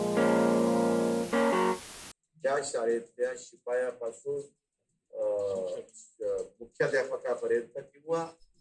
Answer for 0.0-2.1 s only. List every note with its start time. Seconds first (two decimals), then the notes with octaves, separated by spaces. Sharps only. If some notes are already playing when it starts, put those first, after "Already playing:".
Already playing: A#2 F3 G#3
0.17 A#3 C#4
1.33 A#3 C#4
1.52 F#3 A#3